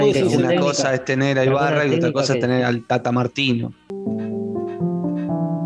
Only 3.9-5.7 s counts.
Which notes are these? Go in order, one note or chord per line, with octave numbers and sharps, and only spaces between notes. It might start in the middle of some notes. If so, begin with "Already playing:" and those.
Already playing: G3
A2
G3
F4
F3
D4
E3